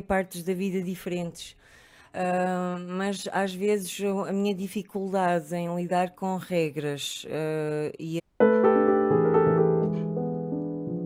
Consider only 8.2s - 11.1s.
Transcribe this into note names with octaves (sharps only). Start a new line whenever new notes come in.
A3 A4 B4
G4 A4
D4
G4
E3 G#4
A#4
G4 A4
E3
G4 A4
G#3
B3
D4
F3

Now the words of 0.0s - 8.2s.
partes da vida diferentes. Ah, mas às vezes a minha dificuldade em lidar com regras ah, e